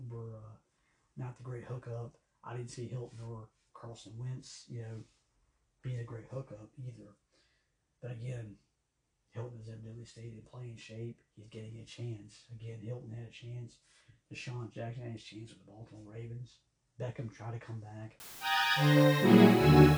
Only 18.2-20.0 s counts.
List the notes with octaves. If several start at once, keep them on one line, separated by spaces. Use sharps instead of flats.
G5 A#5 D#6 F#6 G#6 A6
D3 C5 A#6
A#2 F#3 G3 E4 F#4 G#4
D#2 D3 F#4 G#5 E6